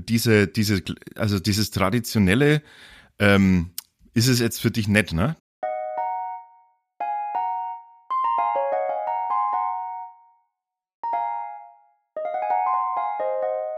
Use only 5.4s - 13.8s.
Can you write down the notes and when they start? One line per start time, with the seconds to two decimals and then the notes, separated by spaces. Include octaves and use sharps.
5.63 D#5 F#5
5.98 F#5 A#5
7.00 F5 G#5
7.35 F#5 A#5
8.10 C6
8.24 A#5
8.38 F5 G#5
8.55 C#5 F5
8.72 D#5 F#5
8.89 F5 G#5
9.07 F#5 A#5
9.30 G#5 C6
9.53 F#5 A#5
11.04 A#5
11.13 F5 G#5
12.17 D#5
12.25 F5
12.34 F#5
12.42 G#5
12.50 F#5 A#5
12.66 C6
12.74 F#5 A#5
12.97 F5 G#5
13.20 C5 D#5
13.42 D#5 F#5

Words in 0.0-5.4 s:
Diese, diese, also dieses traditionelle, ähm, ist es jetzt für dich nett, ne?